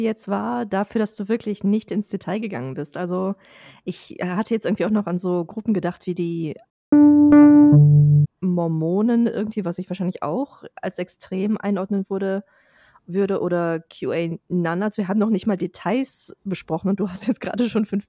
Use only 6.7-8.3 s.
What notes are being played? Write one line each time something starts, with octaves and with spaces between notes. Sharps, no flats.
D4
D4
D3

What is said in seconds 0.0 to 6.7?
jetzt war, dafür, dass du wirklich nicht ins Detail gegangen bist. Also ich hatte jetzt irgendwie auch noch an so Gruppen gedacht, wie die